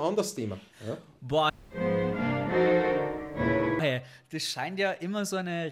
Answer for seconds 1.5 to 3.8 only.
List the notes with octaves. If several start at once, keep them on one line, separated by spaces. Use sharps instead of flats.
G#2 F3 G#3 B3 C5
G2 C3 A#3 D4 F5
F3 D#4 F#4 A4 A#4 C5
D3
D#2 A#2 C#3 E4 B4 C#5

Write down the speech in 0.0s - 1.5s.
ein anderes Thema. Ja? Boah,